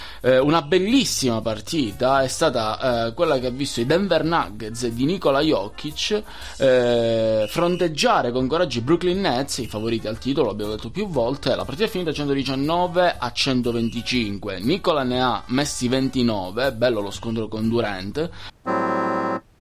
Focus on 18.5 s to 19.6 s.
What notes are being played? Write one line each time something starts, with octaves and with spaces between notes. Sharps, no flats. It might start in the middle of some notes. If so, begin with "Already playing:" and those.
A2 F#3 G3 C4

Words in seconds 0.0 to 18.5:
Eh, una bellissima partita è stata eh, quella che ha visto i Denver Nuggets di Nikola Jokic eh, fronteggiare con coraggio i Brooklyn Nets, i favoriti al titolo, l'abbiamo detto più volte. La partita è finita 119 a 125. Nicola ne ha messi 29, bello lo scontro con Durant.